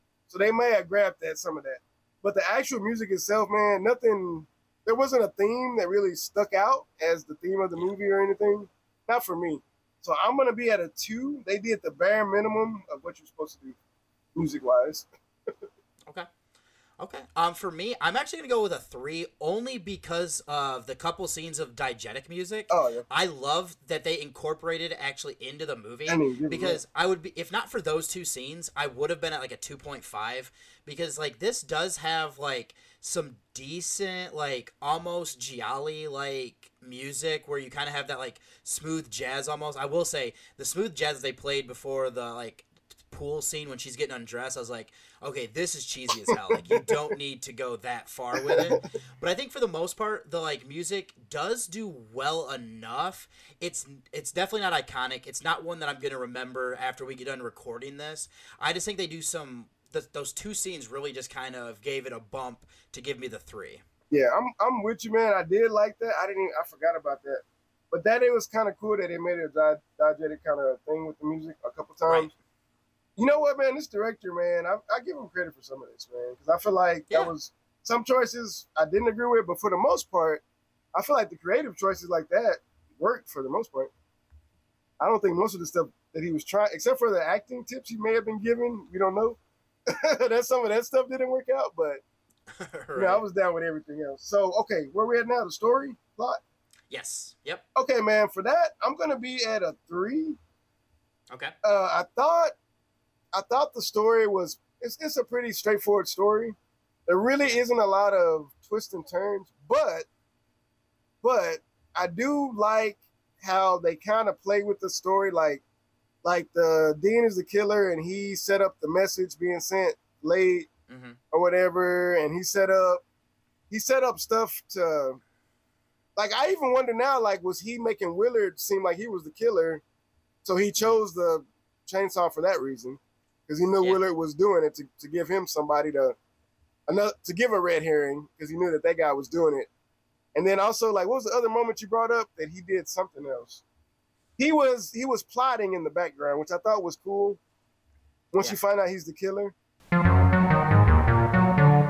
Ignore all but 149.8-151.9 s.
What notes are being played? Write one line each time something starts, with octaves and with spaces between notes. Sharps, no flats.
F3
F#2
F#3
D#3
G#2
D#2
A#2
F#3
D3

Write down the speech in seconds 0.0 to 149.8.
So they may have grabbed that some of that, but the actual music itself, man, nothing. There wasn't a theme that really stuck out as the theme of the movie or anything. Not for me. So I'm gonna be at a two. They did the bare minimum of what you're supposed to do, music wise. Okay. Okay. Um, for me, I'm actually gonna go with a three, only because of the couple scenes of diegetic music. Oh yeah. I love that they incorporated actually into the movie I mean, because I would be if not for those two scenes, I would have been at like a 2.5 because like this does have like some decent like almost gialli like music where you kind of have that like smooth jazz almost. I will say the smooth jazz they played before the like pool scene when she's getting undressed, I was like, okay, this is cheesy as hell. Like you don't need to go that far with it. But I think for the most part, the like music does do well enough. It's it's definitely not iconic. It's not one that I'm gonna remember after we get done recording this. I just think they do some th- those two scenes really just kind of gave it a bump to give me the three. Yeah, I'm I'm with you, man. I did like that. I didn't. Even, I forgot about that. But that it was kind of cool that they made a di- diegetic kind of thing with the music a couple times. Right. You know what, man? This director, man, I, I give him credit for some of this, man, because I feel like Yeah. that was some choices I didn't agree with, but for the most part, I feel like the creative choices like that worked for the most part. I don't think most of the stuff that he was trying, except for the acting tips he may have been given, we don't know. that some of that stuff didn't work out, but you know, I was down with everything else. So, okay, where we at now? The story plot. Yes. Yep. Okay, man. For that, I'm gonna be at a three. Okay. Uh, I thought, I thought the story was it's, it's a pretty straightforward story. There really isn't a lot of twists and turns, but, but I do like how they kind of play with the story, like, like the Dean is the killer, and he set up the message being sent late Mm-hmm. or whatever, and he set up, he set up stuff to like I even wonder now, like, was he making Willard seem like he was the killer? So he chose the chainsaw for that reason. Because he knew Yeah. Willard was doing it to, to give him somebody to another to give a red herring, because he knew that that guy was doing it. And then also, like, what was the other moment you brought up that he did something else? He was he was plotting in the background, which I thought was cool. Once Yeah. you find out he's the killer.